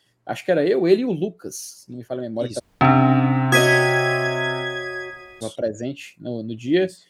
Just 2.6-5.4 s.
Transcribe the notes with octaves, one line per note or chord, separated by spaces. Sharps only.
C3 C#4 D4
F#4 C#5 D#5 D#6 G#6 B6 D#7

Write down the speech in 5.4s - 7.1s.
que estava presente no, no dia.